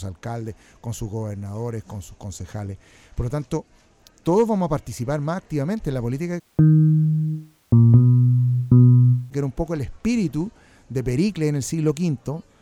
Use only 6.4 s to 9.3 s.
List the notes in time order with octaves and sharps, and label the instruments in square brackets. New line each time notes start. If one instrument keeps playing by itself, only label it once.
[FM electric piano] D#3
A#2
B2
B2